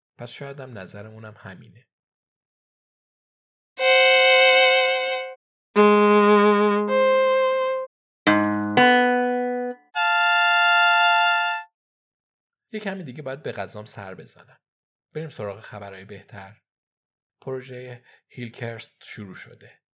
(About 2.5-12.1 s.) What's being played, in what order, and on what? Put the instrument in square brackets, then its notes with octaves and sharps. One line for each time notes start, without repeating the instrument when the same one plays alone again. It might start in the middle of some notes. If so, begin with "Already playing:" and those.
[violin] C5 F#5
[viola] G#3
C5
[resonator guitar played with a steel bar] G#2
B3
[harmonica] F5 A5